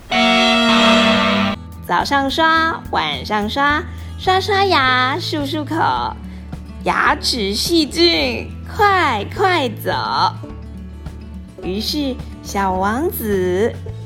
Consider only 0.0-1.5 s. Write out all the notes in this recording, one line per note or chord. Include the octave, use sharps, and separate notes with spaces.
A#3 C#5 E5 F#5
G2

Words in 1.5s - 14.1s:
早上刷，晚上刷，刷刷牙，漱漱口，牙齿细菌快快走。于是，小王子